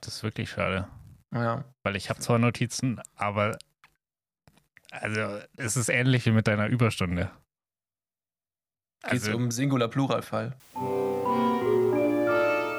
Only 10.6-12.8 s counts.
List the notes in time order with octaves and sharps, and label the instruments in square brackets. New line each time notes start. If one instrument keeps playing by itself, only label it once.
[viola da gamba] G2 C3 [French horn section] B3 C4 [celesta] A5
[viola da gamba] A#3 F#4 A#4 [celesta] B5
[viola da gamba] A#2 [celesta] F#4 G#4
[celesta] D4 D7 [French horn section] F4 D5
[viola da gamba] D#4 A4 [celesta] D6 F6